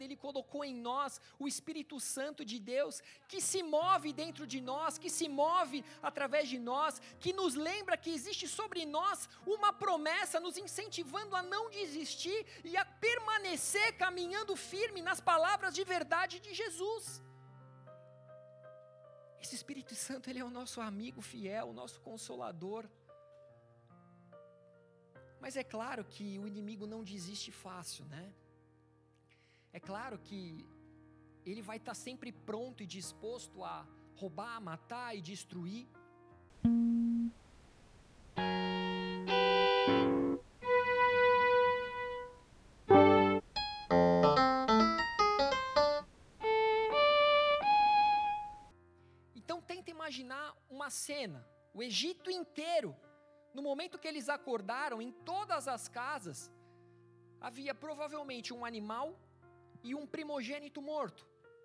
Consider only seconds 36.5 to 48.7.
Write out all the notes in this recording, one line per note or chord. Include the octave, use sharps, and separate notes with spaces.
A#3
F#3 A#4 G#5
G4 B4
C#4 F4 A4
B4
G2 D4 G4 A4
G#5
F2
D3
C4
A3
E4
A#5
G#4
C#4
C5
D4
A4
D5
G#5